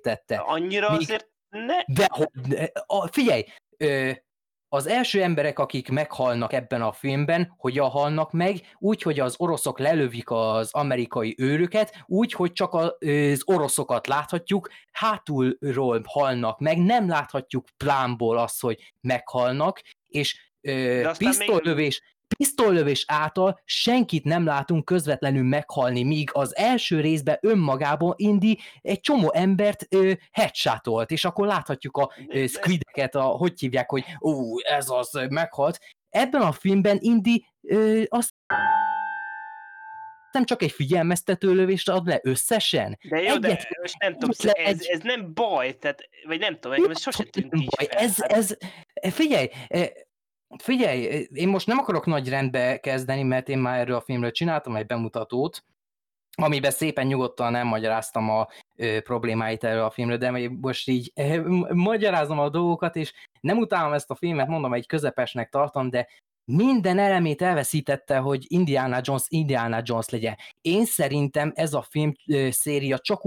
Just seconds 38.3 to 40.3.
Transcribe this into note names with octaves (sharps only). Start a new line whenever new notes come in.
G#5 A5 F#6 G6